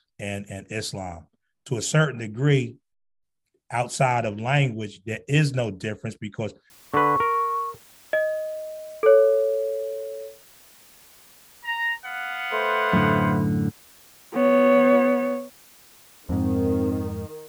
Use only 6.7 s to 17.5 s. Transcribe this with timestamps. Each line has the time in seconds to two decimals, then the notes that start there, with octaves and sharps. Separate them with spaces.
6.94 D3 B4 C#6
7.20 A#4
8.13 D#5
9.03 A4 C#5
11.64 A#5
12.06 B3 F5 F#5
12.52 A3 B4 C5
12.93 F#2 A2 D3
14.34 B3 C#5
16.29 F2 G#2 D#3 C4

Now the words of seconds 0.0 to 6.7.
and, and Islam? To a certain degree, outside of language, there is no difference because